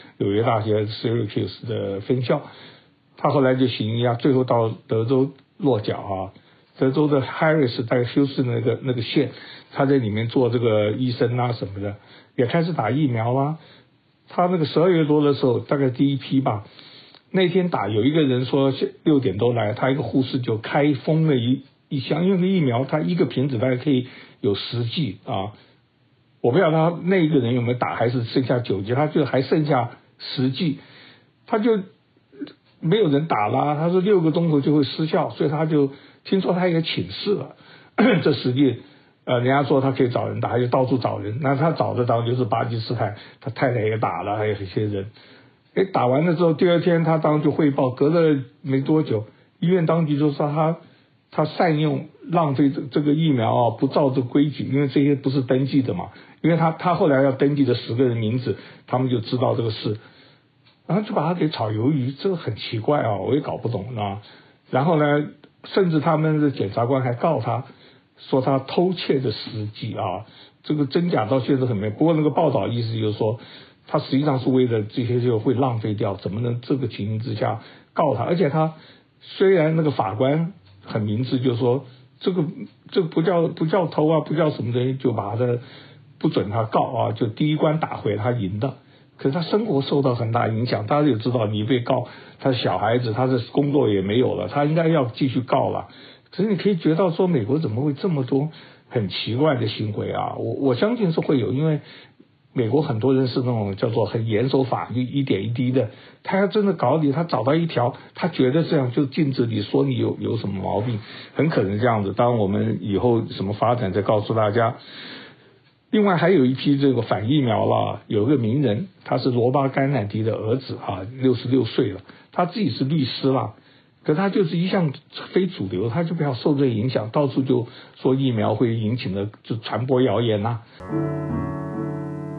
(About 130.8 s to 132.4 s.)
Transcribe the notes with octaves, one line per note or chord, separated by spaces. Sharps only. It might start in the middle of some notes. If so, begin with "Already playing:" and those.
Already playing: F#2
D3 A3 E4
F#2
D3 A3 E4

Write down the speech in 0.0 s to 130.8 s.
纽约大学 Syracuse 的分校，他后来就行医啊，最后到德州落脚啊，德州的 Harris 在休斯那个那个县，他在里面做这个医生啊什么的，也开始打疫苗啊，他那个十二月多的时候，大概第一批吧。那天打有一个人说六点多来，他一个护士就开封了一一箱，因为疫苗他一个瓶子大概可以有十剂啊，我不知道他那一个人有没有打，还是剩下九剂，他就还剩下十剂，他就没有人打了，他说六个钟头就会失效，所以他就听说他也请示了，这实际呃人家说他可以找人打，他就到处找人，那他找得到就是巴基斯坦，他太太也打了，还有一些人。哎，打完了之后，第二天他当时就汇报，隔了没多久，医院当局就说他他善用浪费这这个疫苗啊，不照这规矩，因为这些不是登记的嘛，因为他他后来要登记的十个人名字，他们就知道这个事，然后就把他给炒鱿鱼，这个很奇怪啊，我也搞不懂啊。然后呢，甚至他们的检察官还告他，说他偷窃的时机啊，这个真假到现在很没。不过那个报道意思就是说。他实际上是为了这些就会浪费掉，怎么能这个情形之下告他？而且他虽然那个法官很明智，就是说这个这个不叫不叫偷啊，不叫什么东西，就把他的不准他告啊，就第一关打回他赢的。可是他生活受到很大影响，大家也知道，你被告，他小孩子，他的工作也没有了，他应该要继续告了。可是你可以觉得说，美国怎么会这么多很奇怪的行为啊？我我相信是会有，因为。美国很多人是那种叫做很严守法律，一点一滴的。他要真的搞你，他找到一条，他觉得这样就禁止你说你有有什么毛病，很可能这样子。当我们以后什么发展，再告诉大家。另外还有一批这个反疫苗了，有个名人，他是罗巴甘乃迪的儿子啊，六十六岁了，他自己是律师啦，可他就是一向非主流，他就不要受这影响，到处就说疫苗会引起的就传播谣言呐、